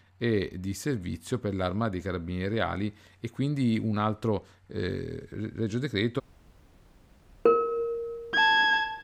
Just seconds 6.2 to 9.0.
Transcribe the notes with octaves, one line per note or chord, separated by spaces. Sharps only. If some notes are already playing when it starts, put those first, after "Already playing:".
A#4
A5 G#6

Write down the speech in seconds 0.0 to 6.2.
e di servizio per l'arma dei carabinieri reali e quindi un altro eh, Regio Decreto